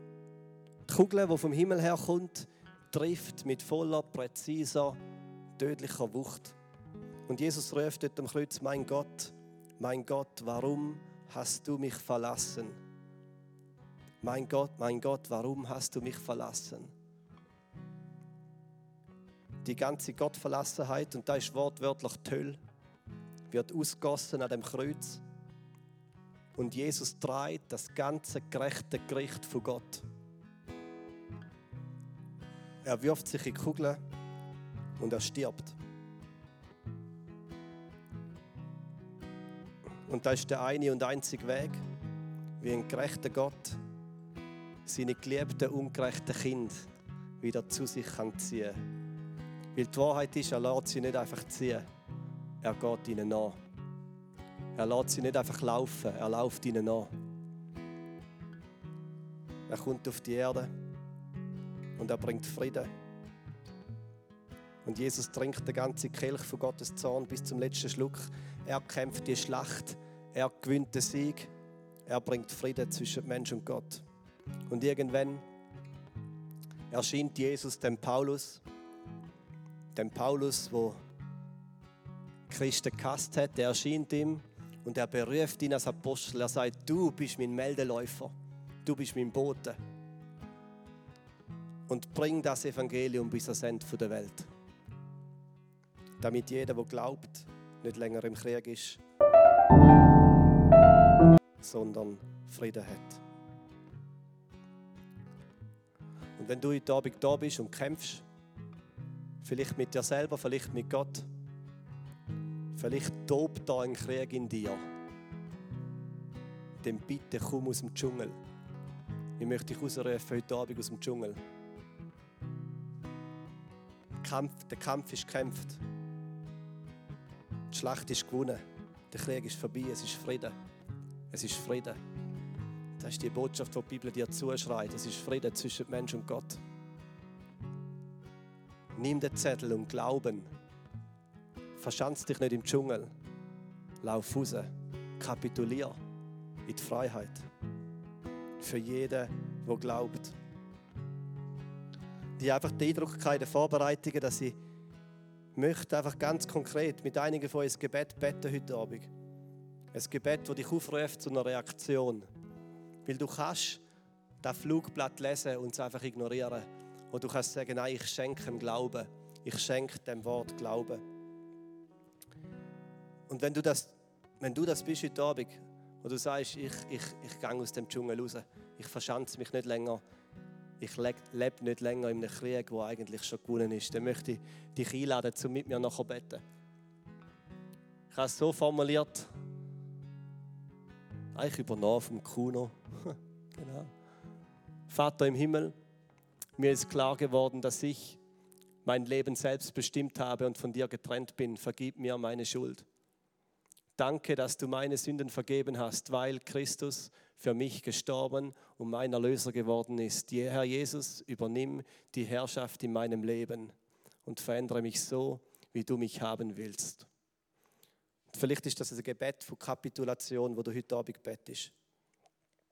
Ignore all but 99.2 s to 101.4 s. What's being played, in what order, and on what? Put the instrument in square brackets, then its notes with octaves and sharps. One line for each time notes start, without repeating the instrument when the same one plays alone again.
[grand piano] D5
E5
F5
G5
F1 E2 D3 A5
A5
G5
E5
F5
E3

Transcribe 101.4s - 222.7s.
sondern Frieden hat. Und wenn du heute Abend da bist und kämpfst, vielleicht mit dir selber, vielleicht mit Gott, vielleicht tobt da ein Krieg in dir dann bitte komm aus dem Dschungel. Ich möchte dich rausrufen heute Abend aus dem Dschungel. Der Kampf, der Kampf ist gekämpft. Die Schlacht ist gewonnen. Der Krieg ist vorbei. Es ist Frieden. Es ist Frieden. Das ist die Botschaft, die die Bibel dir zuschreit. Es ist Frieden zwischen Mensch und Gott. Nimm den Zettel und Glauben. Verschanz dich nicht im Dschungel. Lauf raus. Kapitulier in die Freiheit. Für jeden, der glaubt. Die einfach den Eindruck in Vorbereitungen, dass ich möchte einfach ganz konkret mit einigen von euch ein Gebet beten heute Abend. Ein Gebet, das dich aufruft zu einer Reaktion. Weil du kannst das Flugblatt lesen und es einfach ignorieren. Oder du kannst sagen, nein, ich schenke dem Glauben. Ich schenke dem Wort Glauben. Und wenn du das, wenn du das bist heute Abend, wo du sagst, ich, ich, ich gehe aus dem Dschungel raus, ich verschanze mich nicht länger, ich lebe nicht länger in einem Krieg, der eigentlich schon gewonnen ist, dann möchte ich dich einladen, um mit mir nachher beten. Ich habe es so formuliert, eigentlich übernommen vom Kuno. genau. Vater im Himmel, mir ist klar geworden, dass ich mein Leben selbst bestimmt habe und von dir getrennt bin. Vergib mir meine Schuld. Danke, dass du meine Sünden vergeben hast, weil Christus für mich gestorben und mein Erlöser geworden ist. Herr Jesus, übernimm die Herrschaft in meinem Leben und verändere mich so, wie du mich haben willst. Vielleicht ist das ein Gebet von Kapitulation, wo du heute Abend bettest.